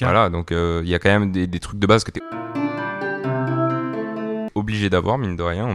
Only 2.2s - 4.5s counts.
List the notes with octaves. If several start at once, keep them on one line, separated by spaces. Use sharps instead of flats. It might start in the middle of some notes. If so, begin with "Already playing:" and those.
Already playing: E4
A#2
D4
G3
G4
C3
E4
C4
A3
A3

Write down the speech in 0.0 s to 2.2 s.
hein. Voilà, donc euh, il y a quand même des, des trucs de base que tu